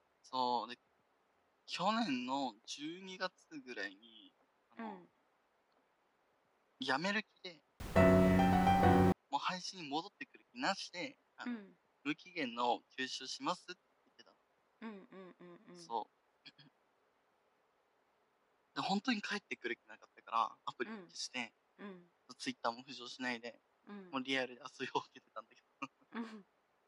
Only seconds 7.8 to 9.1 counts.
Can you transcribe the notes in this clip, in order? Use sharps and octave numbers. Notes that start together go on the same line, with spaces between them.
G1 F#2 F#3 E5
G5
F#5
G5
G1 F#2 F#3 F#5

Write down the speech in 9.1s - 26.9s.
もう配信に戻ってくる気なしで、あのうん。無期限の休止をしますって言ってたの。うんうんうんうん。そう。で、本当に帰ってくる気なかったから、アプリを消して、うん。ツイッターも浮上しないで、うん。もうリアルで遊びほうけてたんだけど、うん。